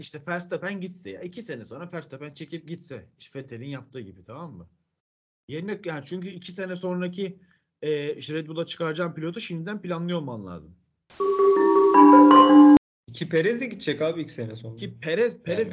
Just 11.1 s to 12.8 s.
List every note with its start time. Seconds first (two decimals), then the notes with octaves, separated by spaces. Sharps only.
11.20 G4
11.39 G4
11.56 E4
11.76 G4
11.94 D4 B5
12.13 C5
12.31 C5 C6
12.49 D4